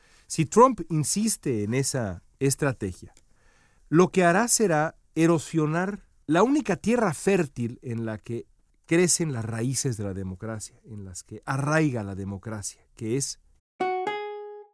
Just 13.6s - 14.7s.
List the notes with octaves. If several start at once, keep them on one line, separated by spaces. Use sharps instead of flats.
F#4
G#4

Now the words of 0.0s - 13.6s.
Si Trump insiste en esa estrategia, lo que hará será erosionar la única tierra fértil en la que crecen las raíces de la democracia, en las que arraiga la democracia, que es